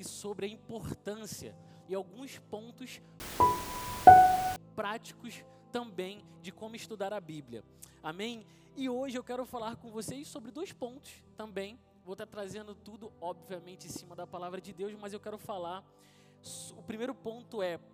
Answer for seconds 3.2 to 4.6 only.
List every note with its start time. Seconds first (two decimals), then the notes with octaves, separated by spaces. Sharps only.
3.40 B5
4.07 F#5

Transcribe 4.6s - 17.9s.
práticos também de como estudar a Bíblia. Amém? E hoje eu quero falar com vocês sobre dois pontos também. Vou estar trazendo tudo, obviamente, em cima da palavra de Deus, mas eu quero falar. O primeiro ponto é